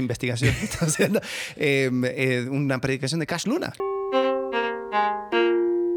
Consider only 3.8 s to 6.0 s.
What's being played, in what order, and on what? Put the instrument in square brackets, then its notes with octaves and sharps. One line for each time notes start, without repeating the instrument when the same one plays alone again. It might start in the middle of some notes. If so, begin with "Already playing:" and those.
Already playing: [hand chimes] G4
[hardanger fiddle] C4
A#3
G#3
[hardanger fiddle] A#3 [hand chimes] F4